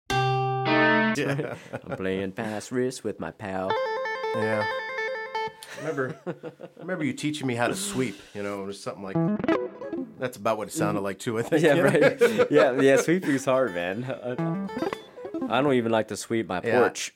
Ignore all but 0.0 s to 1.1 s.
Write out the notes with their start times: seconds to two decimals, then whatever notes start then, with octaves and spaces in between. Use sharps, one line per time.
0.10 C3 G4
0.67 A3 D#4